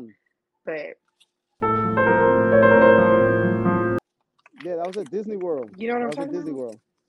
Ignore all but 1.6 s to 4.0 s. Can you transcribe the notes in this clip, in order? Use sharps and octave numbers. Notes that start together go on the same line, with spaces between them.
A2 A4
F3
C5
F3 A#4
A2
A2 C#5
C5
A2 A#4
C5
F3
A2
F3
F3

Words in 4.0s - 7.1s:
Yeah, that was at Disney World. you know what I'm That was at talking Disney about? World.